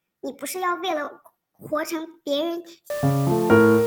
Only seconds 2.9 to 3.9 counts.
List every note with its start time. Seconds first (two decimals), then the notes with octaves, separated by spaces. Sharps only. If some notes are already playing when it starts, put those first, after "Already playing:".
Already playing: D5
3.03 C#3
3.27 F3 A3
3.50 A2 A#4